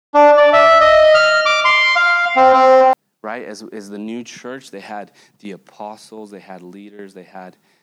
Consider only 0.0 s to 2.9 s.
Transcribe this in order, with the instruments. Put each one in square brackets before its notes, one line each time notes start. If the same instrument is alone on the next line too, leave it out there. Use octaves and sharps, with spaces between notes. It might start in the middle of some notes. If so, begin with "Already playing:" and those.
[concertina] D4
D5
E5
D#5
F6
D6
C6
F5
C4
C4